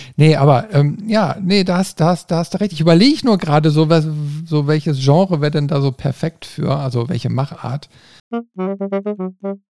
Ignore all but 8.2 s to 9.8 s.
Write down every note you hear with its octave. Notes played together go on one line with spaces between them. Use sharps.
A#3
F#3
G3
G3
G3
G#3
F#3
G3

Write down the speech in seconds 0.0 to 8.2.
Nee, aber ähm, ja, nee, da hast, da, hast, da hast du. Ich überlege nur gerade so, was, so, welches Genre wäre denn da so perfekt für, also welche Machart.